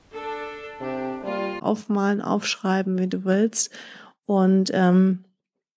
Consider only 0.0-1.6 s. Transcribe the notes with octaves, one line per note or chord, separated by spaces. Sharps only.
D4 A4
C3 D4 G4
G3 A#3 F4